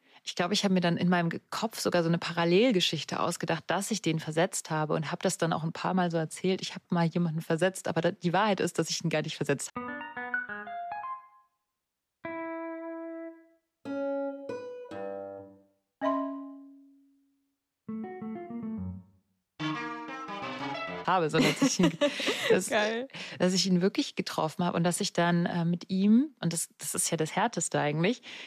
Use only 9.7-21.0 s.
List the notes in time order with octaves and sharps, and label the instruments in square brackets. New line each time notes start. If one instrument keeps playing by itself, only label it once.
[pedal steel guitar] B3
D4
A#5
B3
F#6
G#3
F5
G#5
C6
E4
[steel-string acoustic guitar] C#4
B4
G2
[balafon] C#4 D#5 E5 B5 C6
[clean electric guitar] A3
F#4
A3
F4
A#3
A3
F#2
[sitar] D3
A#3
C4
G3
B2
C3
E5
F2